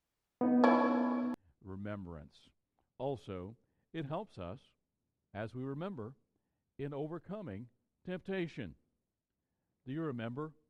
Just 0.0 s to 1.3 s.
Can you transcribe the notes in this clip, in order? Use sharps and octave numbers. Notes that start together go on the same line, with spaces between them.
B3 D#4
C#4 E4